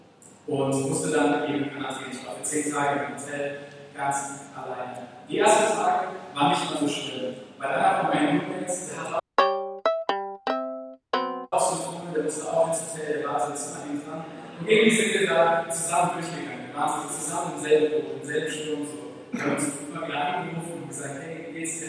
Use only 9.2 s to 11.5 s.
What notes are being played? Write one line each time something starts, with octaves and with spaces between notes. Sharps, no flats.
G3 G4 C#5
E5
G3
C4 E5
F#3 B3 C4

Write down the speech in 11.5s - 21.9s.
auch Ton, der musste auch ins Hotel, der war so an ihm dran. Und irgendwie sind wir da zusammen durchgegangen. So zusammen im selben Boot, Sturm. So. Wir haben uns immer wieder angerufen und gesagt, hey, wie geht's dir?